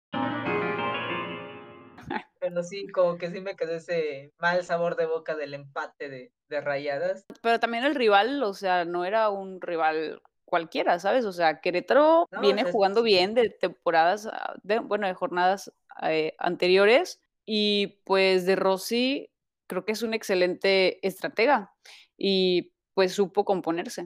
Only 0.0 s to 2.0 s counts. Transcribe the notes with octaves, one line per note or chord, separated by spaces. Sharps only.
A#2 C4 D4
D#4
D4 E4
F3 G#3 F#4 G#4
F4 G4
A#2 A#4 C5
B4 C#5
F3 C5 D5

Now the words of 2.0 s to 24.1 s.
Pero sí, como que sí me quedó ese mal sabor de boca del empate de, de rayadas. Pero también el rival, o sea, no era un rival cualquiera, ¿sabes? O sea, Querétaro viene jugando bien de temporadas, ah, de, bueno, de jornadas eh, anteriores y pues de Rossi creo que es un excelente estratega y pues supo componerse.